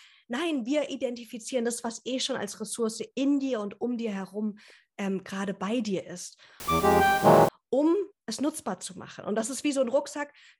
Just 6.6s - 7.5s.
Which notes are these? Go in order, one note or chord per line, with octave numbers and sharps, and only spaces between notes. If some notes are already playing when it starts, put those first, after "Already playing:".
E2 D6
F2 G#3 G4
G5
A#2 D#3 E3 F#3 G#3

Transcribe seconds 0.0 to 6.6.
Nein, wir identifizieren das, was eh schon als Ressource in dir und um dir herum ähm, gerade bei dir ist,